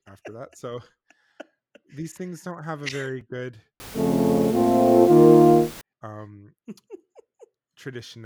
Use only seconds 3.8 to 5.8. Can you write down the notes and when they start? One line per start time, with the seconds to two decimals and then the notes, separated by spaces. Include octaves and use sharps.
3.95 F2 C#3 A3
4.51 A#2 A3 C4 F4
5.06 D#3 A#3 F4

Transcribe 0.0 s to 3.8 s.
after that. So these things don't have a very good